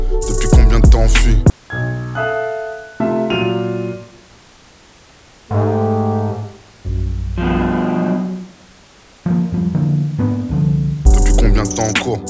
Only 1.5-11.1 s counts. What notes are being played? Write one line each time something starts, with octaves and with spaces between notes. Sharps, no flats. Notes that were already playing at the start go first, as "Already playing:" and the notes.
B1 G#6
A4 E5 F5 D#6 F#6
C3 A3 F4 E5
A#2 F#3 F4 D#7 F7
G#2 A3 G4
A#1 F#2
B2 F3
F#3
F3 G#3 A#3
F2 F3 G3
D3 E3 F3 A#3
G#2 A#3 B3 D4
C2 D3 F3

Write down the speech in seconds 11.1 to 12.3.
Depuis combien de temps on court?